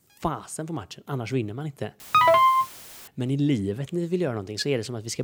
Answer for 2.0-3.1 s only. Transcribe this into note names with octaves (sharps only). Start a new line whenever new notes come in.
D#6
B5
E5
C6